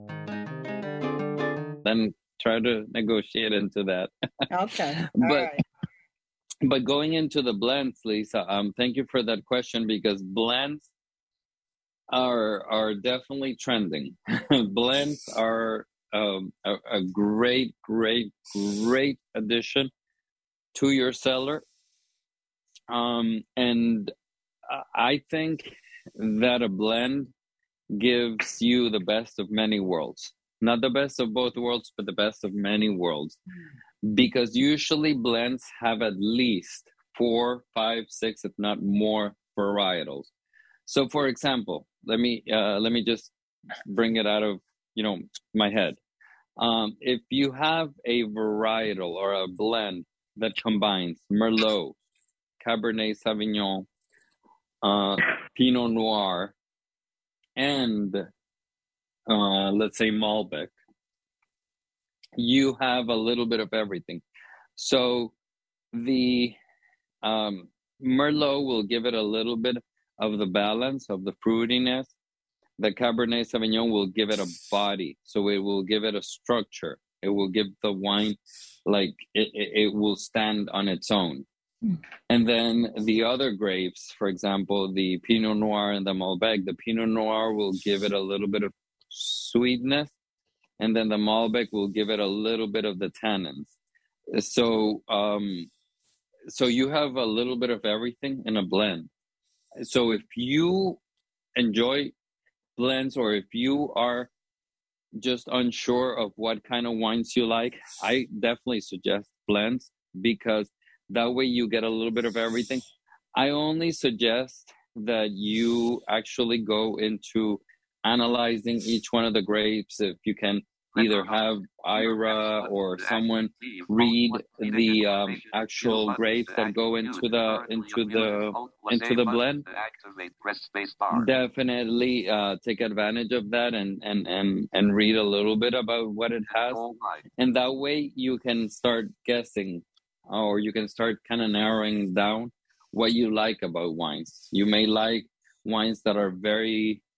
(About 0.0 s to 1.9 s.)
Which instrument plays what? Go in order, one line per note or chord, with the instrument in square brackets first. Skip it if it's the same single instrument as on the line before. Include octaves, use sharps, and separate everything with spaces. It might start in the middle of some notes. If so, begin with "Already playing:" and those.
Already playing: [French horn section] G#2
[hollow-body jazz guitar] D#3
G#3 D#4
[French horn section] C3 [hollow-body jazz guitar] D#3
[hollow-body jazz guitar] G#3 D#4
[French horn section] D3 [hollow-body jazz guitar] G3
[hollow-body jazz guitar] C4 F4 G#4 D5
G3
C4 F4 G#4 D5
D#3